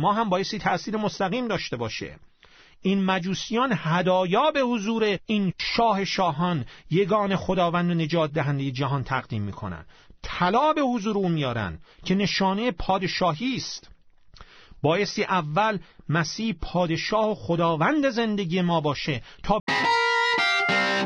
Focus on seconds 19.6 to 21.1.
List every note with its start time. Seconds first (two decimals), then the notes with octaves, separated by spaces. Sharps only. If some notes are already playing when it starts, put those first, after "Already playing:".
19.69 C4 G#4 B5
19.85 A#4
20.39 G4 F5
20.69 G3 C4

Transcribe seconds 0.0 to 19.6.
ما هم بایستی تاثیر مستقیم داشته باشه. این مجوسیان هدایا به حضور این شاه شاهان یگان خداوند و نجات دهنده جهان تقدیم می‌کنن. طلا به حضور او میارن که نشانه پادشاهی است. بایستی اول مسیح پادشاه و خداوند زندگی ما باشه تا